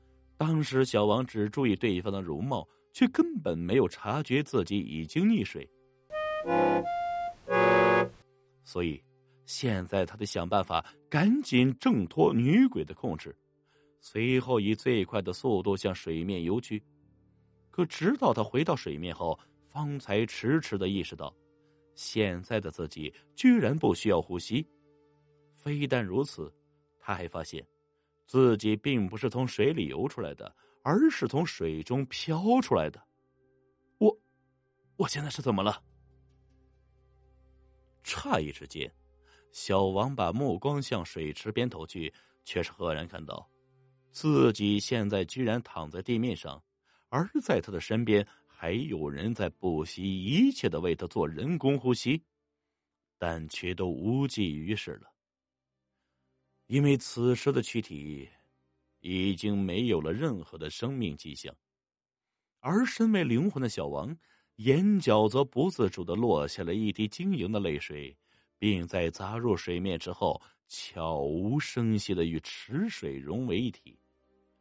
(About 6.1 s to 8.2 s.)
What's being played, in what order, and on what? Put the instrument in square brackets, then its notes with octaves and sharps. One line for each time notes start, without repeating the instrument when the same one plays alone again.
[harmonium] D#5
G#2 F3 C#4 F4 B4
F5
A#2 F#3 G#4 B4 C#5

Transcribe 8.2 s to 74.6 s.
所以现在他得想办法赶紧挣脱女鬼的控制。随后以最快的速度向水面游去，可直到他回到水面后，方才迟迟的意识到，现在的自己居然不需要呼吸。非但如此，他还发现，自己并不是从水里游出来的，而是从水中飘出来的。我，我现在是怎么了？诧异之间，小王把目光向水池边投去，却是赫然看到。自己现在居然躺在地面上，而在他的身边还有人在不惜一切的为他做人工呼吸，但却都无济于事了，因为此时的躯体已经没有了任何的生命迹象，而身为灵魂的小王眼角则不自主的落下了一滴晶莹的泪水，并在砸入水面之后悄无声息的与池水融为一体。